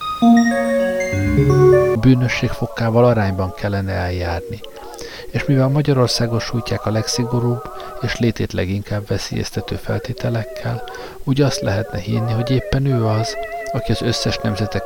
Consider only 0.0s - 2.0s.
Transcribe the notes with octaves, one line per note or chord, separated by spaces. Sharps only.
D#6
A#3
A#6
C#5
C#5
F#3
C7
G2
C#2
C#3
F#4
D5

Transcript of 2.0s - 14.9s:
bűnösség fokával arányban kellene eljárni. És mivel Magyarországos sújtják a legszigorúbb és létét leginkább veszélyeztető feltételekkel, úgy azt lehetne hinni, hogy éppen ő az, aki az összes nemzetek